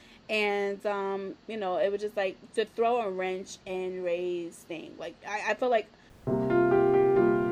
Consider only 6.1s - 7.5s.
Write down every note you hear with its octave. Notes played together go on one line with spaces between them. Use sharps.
C3 G3 A#3
F4
G4
G4
C3 G3 A#3 F4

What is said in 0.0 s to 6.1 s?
and um, you know it was just like to throw a wrench in Ray's thing. Like I, I feel like